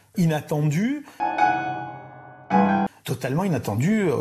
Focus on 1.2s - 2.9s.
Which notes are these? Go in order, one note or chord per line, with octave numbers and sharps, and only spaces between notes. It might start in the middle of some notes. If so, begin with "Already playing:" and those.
Already playing: F#5 G#5 A5
F#5 G#5
G2 E3 G#3 F#5 G#5
G5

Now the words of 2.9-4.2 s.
totalement inattendu,